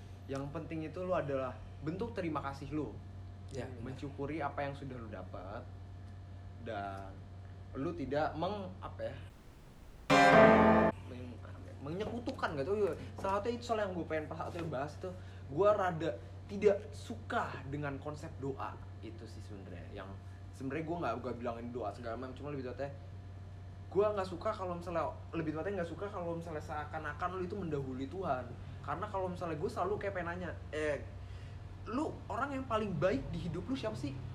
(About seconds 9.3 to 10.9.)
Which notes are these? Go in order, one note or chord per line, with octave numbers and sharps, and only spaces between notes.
C#3 G3 C5
F1 E2 A3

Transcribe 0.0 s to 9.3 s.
yang penting itu lu adalah bentuk terima kasih lu ya benar. mensyukuri apa yang sudah lu dapat dan lu tidak meng apa ya